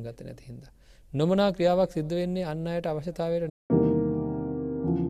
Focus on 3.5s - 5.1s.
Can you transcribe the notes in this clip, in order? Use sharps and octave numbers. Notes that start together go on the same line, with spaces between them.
E2 C3 D#3 G3 A#3
E2 C#3 F3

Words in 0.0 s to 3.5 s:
ගත නැති හිද නොමනා ක්‍රියාවක් සිද්ධ වෙන්නේ අන්න අයට අවශ්‍යතාවයට